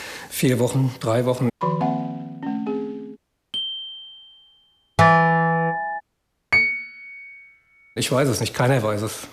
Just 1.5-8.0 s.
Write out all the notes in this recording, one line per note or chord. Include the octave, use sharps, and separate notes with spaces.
D#3 F3 F#4 B5 C6
A#3 C4 E5 F#5
A3 C#4
C4 G#4
G7
E3 G#5 A6
C#7